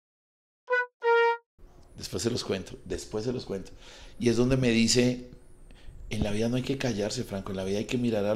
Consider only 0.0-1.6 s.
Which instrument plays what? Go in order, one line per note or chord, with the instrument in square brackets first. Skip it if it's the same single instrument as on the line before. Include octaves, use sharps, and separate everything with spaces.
[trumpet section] B4
A#4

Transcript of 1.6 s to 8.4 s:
Después se los cuento, después se los cuento. Y es donde me dice, en la vida no hay que callarse, Franco, en la vida hay que mirar a